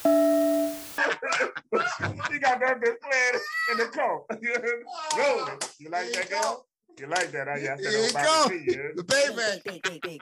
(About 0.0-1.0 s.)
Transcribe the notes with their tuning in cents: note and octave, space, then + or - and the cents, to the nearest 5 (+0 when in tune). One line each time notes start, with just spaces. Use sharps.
D4 +0 E5 +0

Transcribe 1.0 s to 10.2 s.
he got that bitch playing in the car. Rolling. You like that girl? You like that? I yeah, I Here you oh, go. Bobby P, yeah. The payback. Big, big, big,